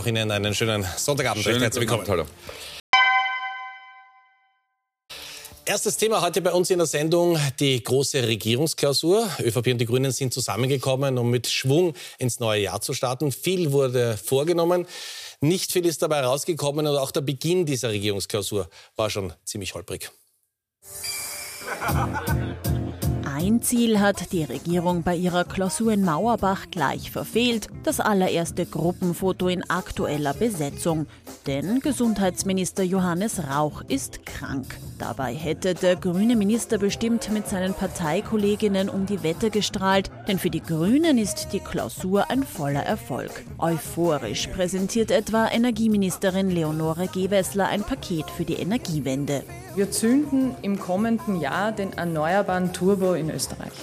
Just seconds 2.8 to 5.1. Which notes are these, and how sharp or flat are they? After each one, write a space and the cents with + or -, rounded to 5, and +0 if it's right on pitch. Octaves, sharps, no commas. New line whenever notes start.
G5 -25 C6 -45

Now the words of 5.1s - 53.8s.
Erstes Thema heute bei uns in der Sendung, die große Regierungsklausur. ÖVP und die Grünen sind zusammengekommen, um mit Schwung ins neue Jahr zu starten. Viel wurde vorgenommen. Nicht viel ist dabei rausgekommen und auch der Beginn dieser Regierungsklausur war schon ziemlich holprig. Ein Ziel hat die Regierung bei ihrer Klausur in Mauerbach gleich verfehlt, das allererste Gruppenfoto in aktueller Besetzung. Denn Gesundheitsminister Johannes Rauch ist krank. Dabei hätte der grüne Minister bestimmt mit seinen Parteikolleginnen um die Wette gestrahlt, denn für die Grünen ist die Klausur ein voller Erfolg. Euphorisch präsentiert etwa Energieministerin Leonore Gewessler ein Paket für die Energiewende. Wir zünden im kommenden Jahr den erneuerbaren Turbo in Österreich.